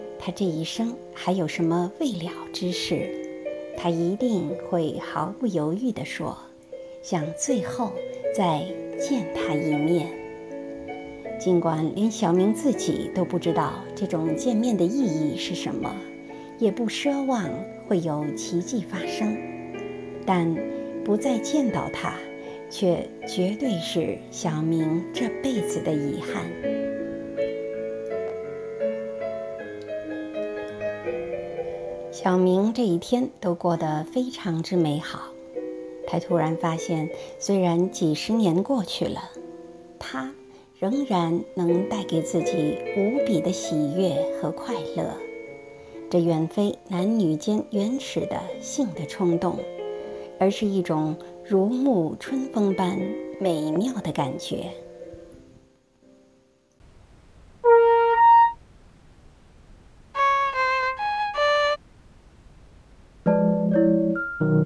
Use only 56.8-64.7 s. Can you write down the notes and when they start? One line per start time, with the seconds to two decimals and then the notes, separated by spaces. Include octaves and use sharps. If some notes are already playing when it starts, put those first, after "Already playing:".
57.65 A#4
58.15 A#5
60.16 C#5
60.56 C5
60.99 G#5
61.36 D5
63.26 F3 G#3 B4 D5 A5
63.71 E4 C#5 D5
64.16 F6
64.40 B2 D#3 F#3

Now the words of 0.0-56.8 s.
他这一生还有什么未了之事？他一定会毫不犹豫地说：“想最后再见他一面。”尽管连小明自己都不知道这种见面的意义是什么，也不奢望会有奇迹发生，但不再见到他，却绝对是小明这辈子的遗憾。小明这一天都过得非常之美好，他突然发现，虽然几十年过去了，他仍然能带给自己无比的喜悦和快乐。这远非男女间原始的性的冲动，而是一种如沐春风般美妙的感觉。